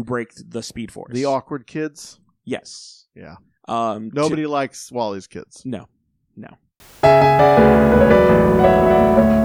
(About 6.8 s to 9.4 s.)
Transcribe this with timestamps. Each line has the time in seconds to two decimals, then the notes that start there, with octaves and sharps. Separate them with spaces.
7.03 C#3 E5 G#5
7.21 C#3 E5 G#5
7.39 C#3 D5 F#5
7.57 D2 G#4 B4
7.75 C#3
7.92 E1 B4
8.01 C#5
8.10 F#3 B4 D5
8.29 A1
8.46 F#3
8.59 F#5
8.63 A1 C#5 E5
8.82 F#3 E5
8.90 D5 F#5
9.00 A2
9.17 D2 C#5 E5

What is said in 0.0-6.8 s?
break the Speed Force. the awkward kids. yes. Yeah, Um, nobody likes Wally's kids. no, no.